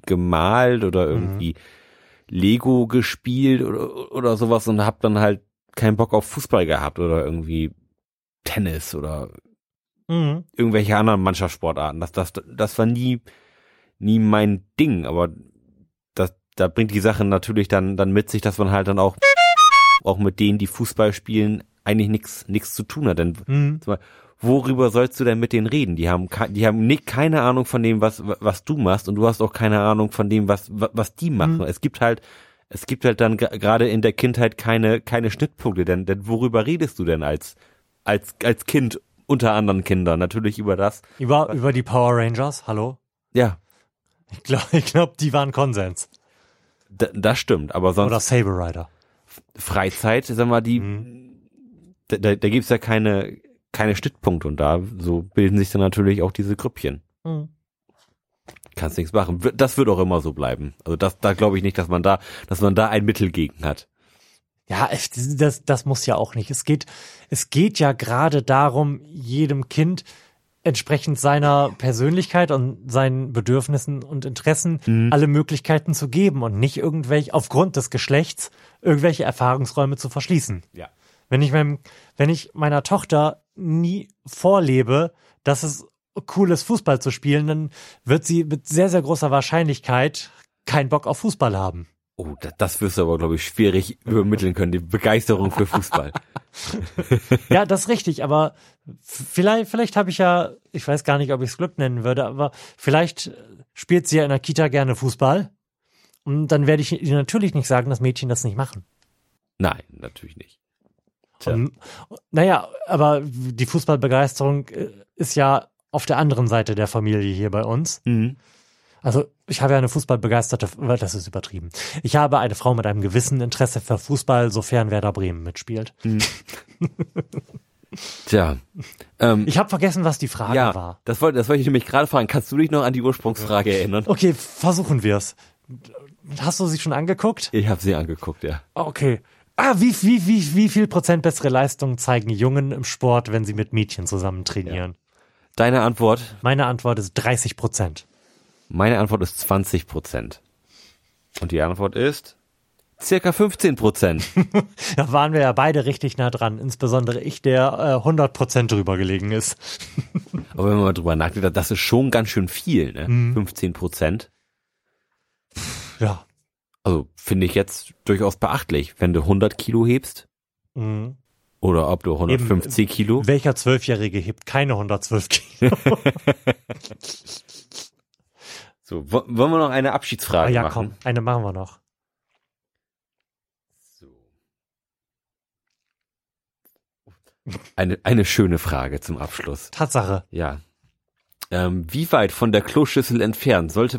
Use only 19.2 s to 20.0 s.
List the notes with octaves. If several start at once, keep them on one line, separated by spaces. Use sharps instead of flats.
C#5
F5
D#6
C#6